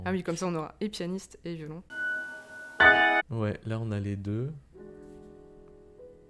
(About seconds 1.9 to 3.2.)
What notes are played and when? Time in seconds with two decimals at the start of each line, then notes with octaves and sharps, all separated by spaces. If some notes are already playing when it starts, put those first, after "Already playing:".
Already playing: F#6
2.80 E4 G#4 D#5 F#5 F#6 A6